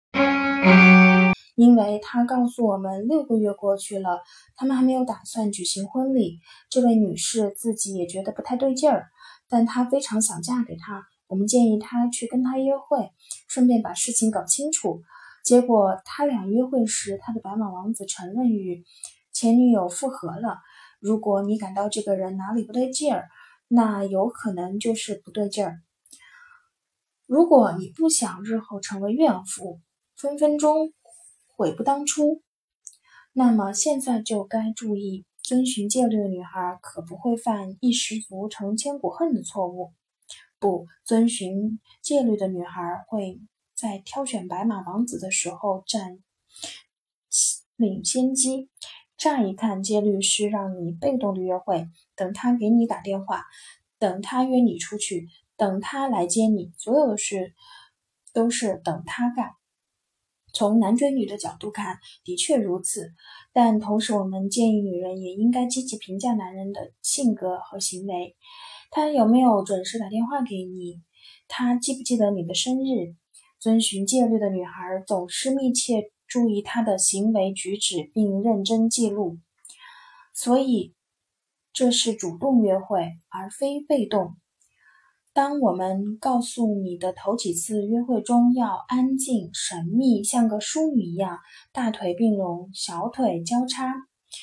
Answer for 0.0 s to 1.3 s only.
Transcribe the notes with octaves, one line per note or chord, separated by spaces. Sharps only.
C#4
F#3 G4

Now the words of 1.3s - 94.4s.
因为他告诉我们，六个月过去了，他们还没有打算举行婚礼。这位女士自己也觉得不太对劲儿，但她非常想嫁给他。我们建议她去跟他约会，顺便把事情搞清楚。结果他俩约会时，他的白马王子承认与前女友复合了。如果你感到这个人哪里不对劲儿，那有可能就是不对劲儿。如果你不想日后成为怨妇，分分钟悔不当初，那么现在就该注意，遵循戒律的女孩可不会犯一失足成千古恨的错误。不遵循戒律的女孩会在挑选白马王子的时候占领先机。乍一看，戒律是让你被动的约会，等他给你打电话，等他约你出去。等他来接你，所有的事都是等他干。从男追女的角度看，的确如此。但同时，我们建议女人也应该积极评价男人的性格和行为。他有没有准时打电话给你？他记不记得你的生日？遵循戒律的女孩总是密切注意他的行为举止，并认真记录。所以，这是主动约会，而非被动。当我们告诉你的头几次约会中要安静、神秘，像个淑女一样，大腿并拢，小腿交叉，